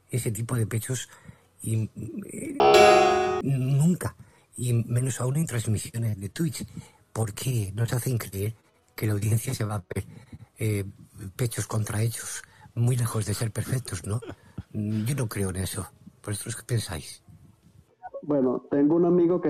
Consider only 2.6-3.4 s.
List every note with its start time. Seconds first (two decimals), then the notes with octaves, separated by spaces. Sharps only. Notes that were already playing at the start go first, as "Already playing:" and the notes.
Already playing: C#2 G#4
2.74 G#3 F#4